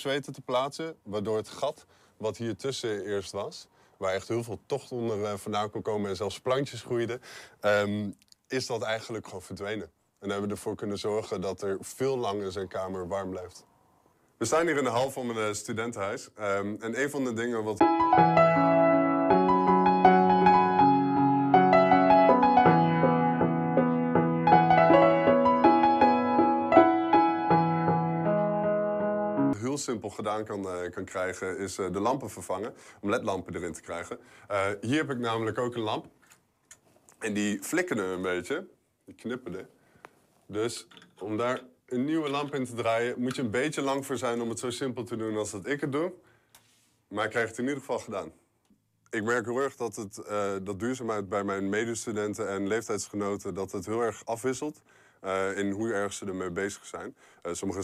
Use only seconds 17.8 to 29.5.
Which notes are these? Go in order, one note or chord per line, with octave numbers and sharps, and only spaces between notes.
E4 G#5
B5
F#5
E3 G#5
E5
C#4
C#4
F#3 G#5
B5
F#3 B5
G#5
F#3 F#5
G#5
F#3 G#5
B5
C#3 G#5
C#3
F#3 F#5
E5
C#4 F#5
G#5
B3 B5
G#5
F#5
E3 G#5
B3
E3
B3
E3
G#5
E3 F#5
F#5
E5
E4 C#5
E5
B3 C#5
B5
E4 G#5
G#5
B3 G#5
E4
E5
E4 F#5
E4 G#5
E3 G#5
E3
G#3
G#3
G#3
C#3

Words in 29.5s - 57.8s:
heel simpel gedaan kan, eh, kan krijgen... is de lampen vervangen, om ledlampen erin te krijgen. Hier heb ik namelijk ook een lamp. En die flikkerde een beetje. Die knipperde. Dus om daar een nieuwe lamp in te draaien... moet je een beetje lang voor zijn om het zo simpel te doen als dat ik het doe. Maar ik krijg het in ieder geval gedaan. Ik merk heel erg dat, het, eh, dat duurzaamheid bij mijn medestudenten en leeftijdsgenoten... dat het heel erg afwisselt eh, in hoe erg ze ermee bezig zijn. Eh, sommigen